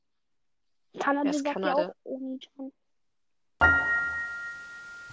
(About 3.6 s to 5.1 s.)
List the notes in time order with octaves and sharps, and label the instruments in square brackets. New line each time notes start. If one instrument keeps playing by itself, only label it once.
[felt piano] F6 A#6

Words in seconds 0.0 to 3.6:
Kanada Wer ist sagt ja Kanada? auch Oni-chan.